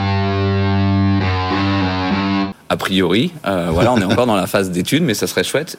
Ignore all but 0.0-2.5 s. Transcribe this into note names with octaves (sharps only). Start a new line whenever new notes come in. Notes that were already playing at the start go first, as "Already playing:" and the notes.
Already playing: G2
F#2
G2
F#2
G2